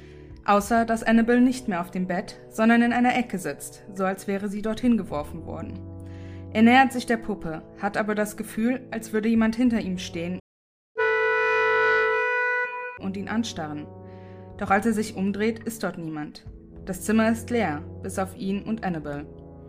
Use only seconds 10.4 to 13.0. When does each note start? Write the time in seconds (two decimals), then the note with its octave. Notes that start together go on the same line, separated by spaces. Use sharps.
10.98 A4 B4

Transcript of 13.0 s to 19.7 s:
und ihn anstarren. Doch als er sich umdreht, ist dort niemand. Das Zimmer ist leer, bis auf ihn und Annabel.